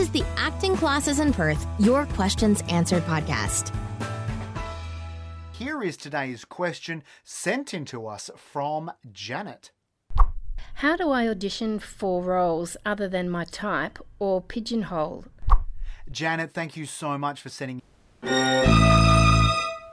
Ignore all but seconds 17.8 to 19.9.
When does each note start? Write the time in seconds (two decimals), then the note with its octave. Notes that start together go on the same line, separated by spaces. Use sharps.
18.26 C3 A#6
18.66 A1 E5 D#6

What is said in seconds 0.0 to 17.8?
is the Acting Classes in Perth Your Questions Answered podcast. Here is today's question sent in to us from Janet. How do I audition for roles other than my type or pigeonhole? Janet, thank you so much for sending